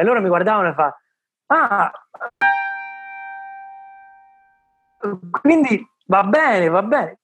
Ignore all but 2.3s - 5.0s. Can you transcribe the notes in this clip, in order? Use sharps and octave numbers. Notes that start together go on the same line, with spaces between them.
G5 A#5